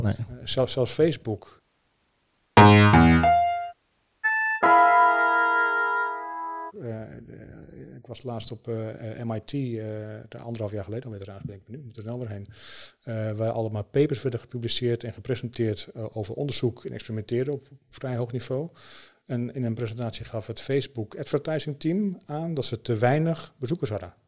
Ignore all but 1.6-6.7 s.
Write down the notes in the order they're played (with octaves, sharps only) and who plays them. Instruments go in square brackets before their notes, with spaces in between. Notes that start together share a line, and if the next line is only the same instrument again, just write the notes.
[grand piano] G#2
E2
F5
[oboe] A5
[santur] E4 G#4 [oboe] A#4 [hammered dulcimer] F5 B5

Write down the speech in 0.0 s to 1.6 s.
Nee. Uh, zelfs, zelfs, Facebook.